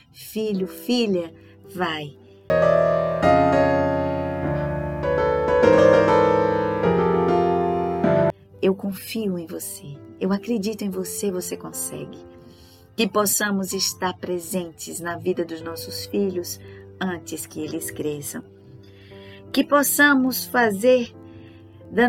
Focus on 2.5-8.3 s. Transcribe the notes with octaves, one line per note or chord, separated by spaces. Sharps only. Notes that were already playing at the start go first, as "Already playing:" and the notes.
Already playing: E2 B2 A#4 C5 C#5 D#5
D5 E5
F2 C#3 F3 D#5 F5
C#5 D#5
D2 D3 F3
B4 C#5
A4 B4
B4 C#5
G#2 E3 A#4 C5
C#5
C5 D5
A#4 C5
A4 B4
F2 C3 F3 G#4 A#4
G4 A4
F4
F4
G2 D3 F3 E4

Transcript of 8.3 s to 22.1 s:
eu confio em você, eu acredito em você, você consegue. Que possamos estar presentes na vida dos nossos filhos antes que eles cresçam. Que possamos fazer da